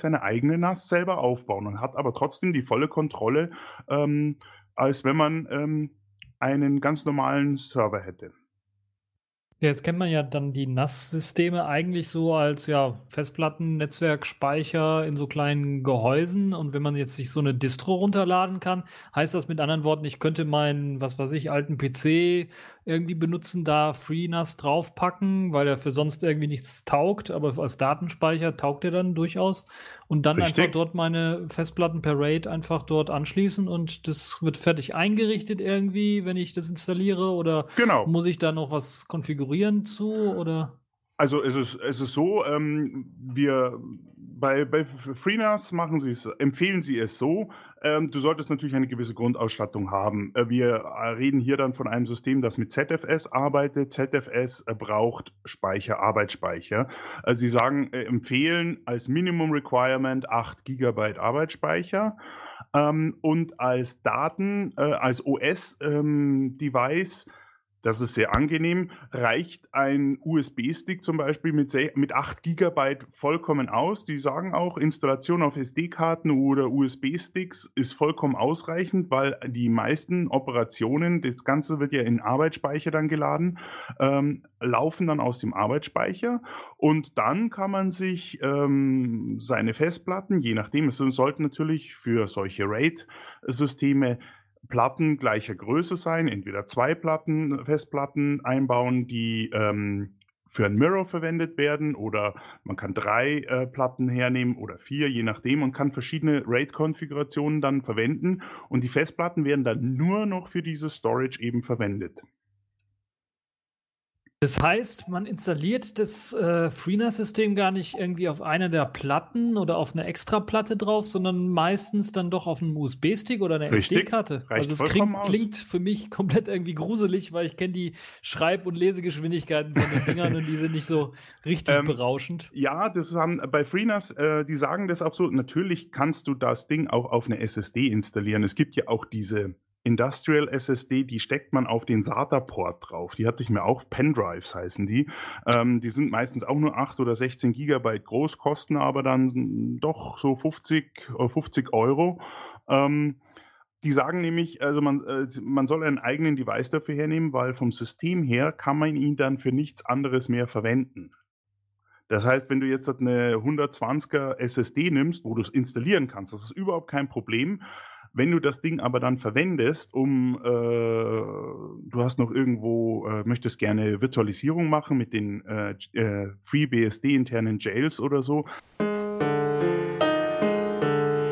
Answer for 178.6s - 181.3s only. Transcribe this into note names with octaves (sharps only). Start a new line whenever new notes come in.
G#3
D3
F3
D#4
G#3
D3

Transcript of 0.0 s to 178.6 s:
seine eigene NAS selber aufbauen und hat aber trotzdem die volle Kontrolle, ähm, als wenn man ähm, einen ganz normalen Server hätte. Jetzt kennt man ja dann die NAS-Systeme eigentlich so als ja, Festplatten, Netzwerkspeicher in so kleinen Gehäusen. Und wenn man jetzt sich so eine Distro runterladen kann, heißt das mit anderen Worten, ich könnte meinen, was weiß ich, alten PC irgendwie benutzen, da FreeNAS draufpacken, weil er für sonst irgendwie nichts taugt, aber als Datenspeicher taugt er dann durchaus. Und dann Richtig. einfach dort meine Festplatten per RAID einfach dort anschließen und das wird fertig eingerichtet irgendwie, wenn ich das installiere oder genau. muss ich da noch was konfigurieren zu oder? Also es ist, es ist so, ähm, wir bei, bei FreeNAS machen sie es, empfehlen sie es so, ähm, du solltest natürlich eine gewisse Grundausstattung haben. Äh, wir äh, reden hier dann von einem System, das mit ZFS arbeitet. ZFS äh, braucht Speicher, Arbeitsspeicher. Äh, sie sagen, äh, empfehlen als Minimum Requirement 8 Gigabyte Arbeitsspeicher. Ähm, und als Daten, äh, als OS-Device ähm, das ist sehr angenehm. Reicht ein USB-Stick zum Beispiel mit, mit 8 Gigabyte vollkommen aus. Die sagen auch, Installation auf SD-Karten oder USB-Sticks ist vollkommen ausreichend, weil die meisten Operationen, das Ganze wird ja in Arbeitsspeicher dann geladen, ähm, laufen dann aus dem Arbeitsspeicher. Und dann kann man sich ähm, seine Festplatten, je nachdem, es sollten natürlich für solche RAID-Systeme Platten gleicher Größe sein, entweder zwei Platten, Festplatten einbauen, die ähm, für ein Mirror verwendet werden oder man kann drei äh, Platten hernehmen oder vier, je nachdem und kann verschiedene RAID-Konfigurationen dann verwenden und die Festplatten werden dann nur noch für diese Storage eben verwendet. Das heißt, man installiert das äh, FreeNAS-System gar nicht irgendwie auf einer der Platten oder auf einer Extraplatte drauf, sondern meistens dann doch auf einem USB-Stick oder einer SD-Karte. Also es klingt, klingt, für mich komplett irgendwie gruselig, weil ich kenne die Schreib- und Lesegeschwindigkeiten von den Dingern und die sind nicht so richtig ähm, berauschend. Ja, das haben bei FreeNAS, äh, die sagen das auch so. Natürlich kannst du das Ding auch auf eine SSD installieren. Es gibt ja auch diese Industrial SSD, die steckt man auf den SATA-Port drauf. Die hatte ich mir auch, Pendrives heißen die. Ähm, die sind meistens auch nur 8 oder 16 Gigabyte groß, kosten aber dann doch so 50, 50 äh, Euro. Ähm, die sagen nämlich, also man, äh, man soll einen eigenen Device dafür hernehmen, weil vom System her kann man ihn dann für nichts anderes mehr verwenden. Das heißt, wenn du jetzt eine 120er SSD nimmst, wo du es installieren kannst, das ist überhaupt kein Problem. Wenn du das Ding aber dann verwendest, um, äh, du hast noch irgendwo, äh, möchtest gerne Virtualisierung machen mit den äh, äh, FreeBSD internen Jails oder so,